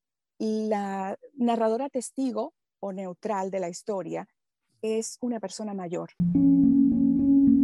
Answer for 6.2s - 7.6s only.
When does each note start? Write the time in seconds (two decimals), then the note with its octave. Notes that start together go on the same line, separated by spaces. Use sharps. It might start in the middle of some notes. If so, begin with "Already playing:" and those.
Already playing: F3
6.35 C#4
6.63 A#3
6.92 C#4
7.19 C#4
7.47 A#3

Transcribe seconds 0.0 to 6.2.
la narradora testigo o neutral de la historia es una persona mayor.